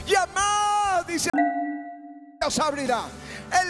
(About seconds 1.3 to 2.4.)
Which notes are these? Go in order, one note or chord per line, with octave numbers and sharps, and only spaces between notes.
C#4 D4 F5